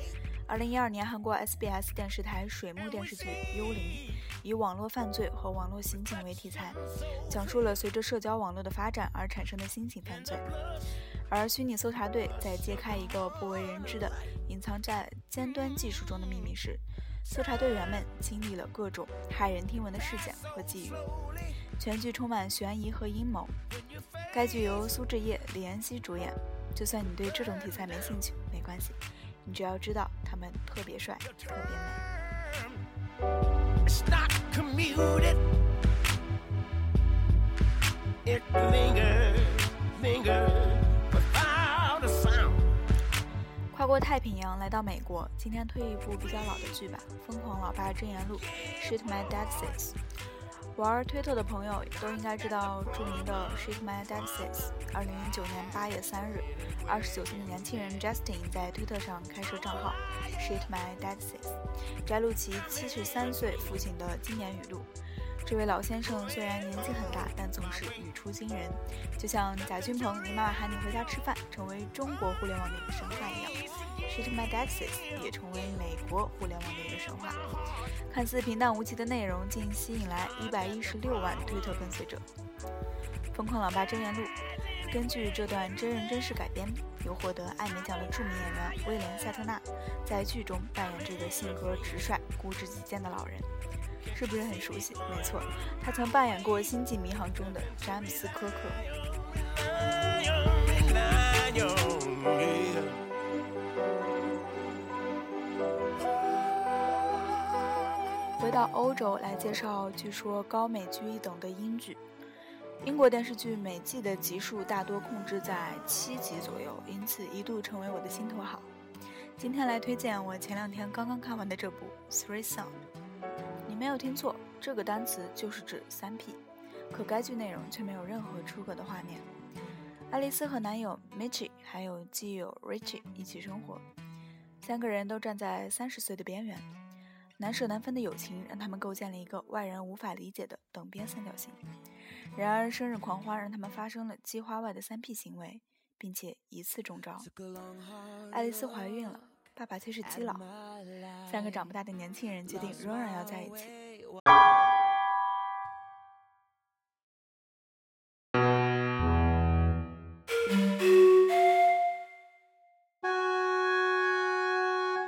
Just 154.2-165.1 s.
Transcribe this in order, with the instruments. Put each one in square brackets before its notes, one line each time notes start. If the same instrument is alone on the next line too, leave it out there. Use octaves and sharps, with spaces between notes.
[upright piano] G5 B5 C#6 D6 G#6
[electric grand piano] B2
[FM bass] E2
[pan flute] A#4
G3
F#4
F5
[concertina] F#4 G#5